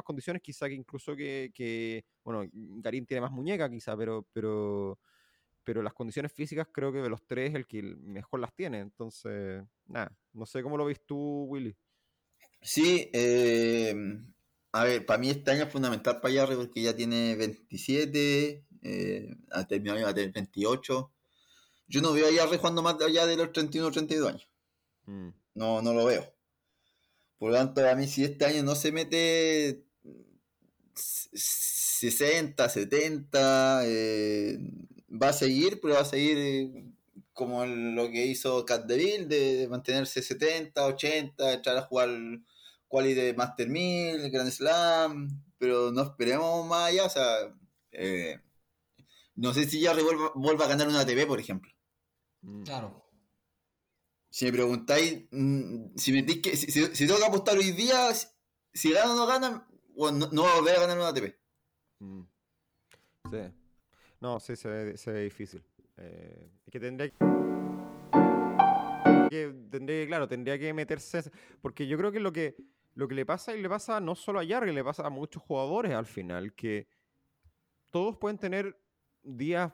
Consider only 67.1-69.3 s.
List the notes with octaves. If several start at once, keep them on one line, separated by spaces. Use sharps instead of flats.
D3 F#3 A#3 D4
D3 F#3 A#3 D4 A5
G5
D3 F#3 A#3 D4 F#5